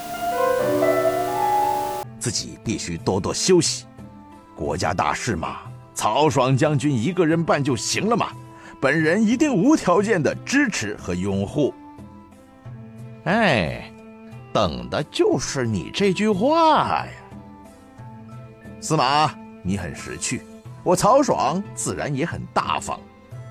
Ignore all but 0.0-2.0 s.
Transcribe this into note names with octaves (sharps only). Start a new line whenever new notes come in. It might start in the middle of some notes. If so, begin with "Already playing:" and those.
Already playing: D3 A3 F5
F5
B4
C5
B2 B3 D4 D5
E5
F5
G#5
A5
G#5
A5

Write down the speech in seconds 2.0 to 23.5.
自己必须多多休息。国家大事嘛，曹爽将军一个人办就行了嘛，本人一定无条件的支持和拥护。哎，等的就是你这句话呀。司马，你很识趣，我曹爽自然也很大方。